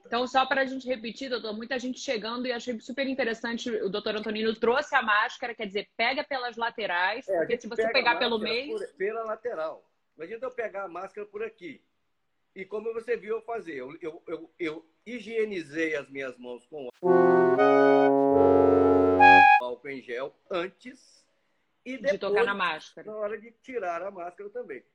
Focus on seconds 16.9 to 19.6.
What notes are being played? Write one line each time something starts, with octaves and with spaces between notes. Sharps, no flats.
C3 F3 F#4
C#3 G#4 D#5 F#5
F#2 A4
G5 G#5